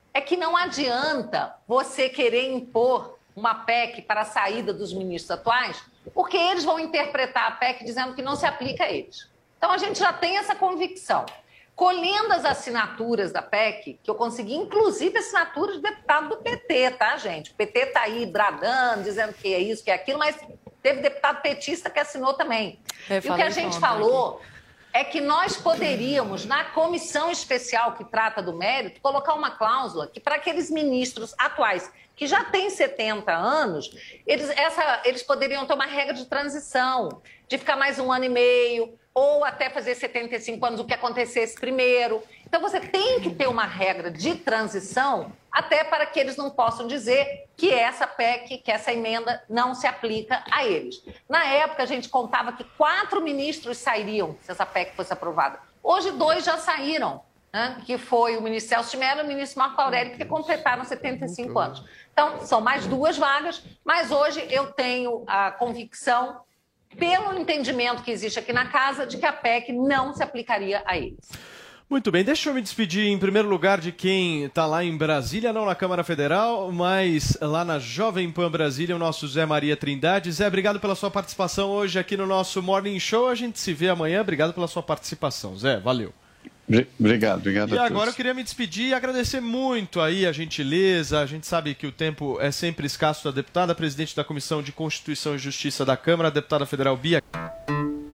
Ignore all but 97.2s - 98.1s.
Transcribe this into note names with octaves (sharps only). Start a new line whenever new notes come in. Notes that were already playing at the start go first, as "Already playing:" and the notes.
E2
D3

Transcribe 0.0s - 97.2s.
é que não adianta você querer impor uma PEC para a saída dos ministros atuais, porque eles vão interpretar a PEC dizendo que não se aplica a eles. Então a gente já tem essa convicção. Colhendo as assinaturas da PEC, que eu consegui, inclusive, assinaturas de deputado do PT, tá, gente? O PT está aí bradando, dizendo que é isso, que é aquilo, mas teve deputado petista que assinou também. Eu e o que a gente falou é que nós poderíamos, na comissão especial que trata do mérito, colocar uma cláusula que para aqueles ministros atuais que já têm 70 anos, eles, essa, eles poderiam ter uma regra de transição, de ficar mais um ano e meio, ou até fazer 75 anos, o que acontecesse primeiro. Então você tem que ter uma regra de transição, até para que eles não possam dizer que essa PEC, que essa emenda não se aplica a eles. Na época, a gente contava que quatro ministros sairiam se essa PEC fosse aprovada. Hoje, dois já saíram, né? que foi o ministro Celso Mello e o ministro Marco Aurélio, que completaram 75 anos. Então, são mais duas vagas, mas hoje eu tenho a convicção, pelo entendimento que existe aqui na casa, de que a PEC não se aplicaria a eles. Muito bem, deixa eu me despedir em primeiro lugar de quem está lá em Brasília, não na Câmara Federal, mas lá na Jovem Pan Brasília, o nosso Zé Maria Trindade. Zé, obrigado pela sua participação hoje aqui no nosso Morning Show. A gente se vê amanhã. Obrigado pela sua participação, Zé. Valeu. Bri- Obrigado, obrigado E a agora eu queria me despedir e agradecer muito aí a gentileza. A gente sabe que o tempo é sempre escasso da deputada, presidente da Comissão de Constituição e Justiça da Câmara, a deputada federal Bia